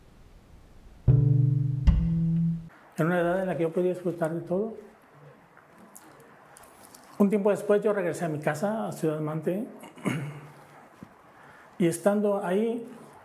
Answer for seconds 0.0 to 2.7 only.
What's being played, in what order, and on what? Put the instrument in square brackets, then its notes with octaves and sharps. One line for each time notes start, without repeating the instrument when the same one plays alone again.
[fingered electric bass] B2 D3
[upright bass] E3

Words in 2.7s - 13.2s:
en una edad en la que yo podía disfrutar de todo. Un tiempo después yo regresé a mi casa, a Ciudad Mante, y estando ahí,